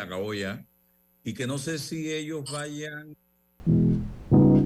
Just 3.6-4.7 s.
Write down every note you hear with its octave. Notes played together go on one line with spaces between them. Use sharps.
E2 B2 G#3
C#2 C#3 G3 B3 D#4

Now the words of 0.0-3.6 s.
acabó ya, y que no sé si ellos vayan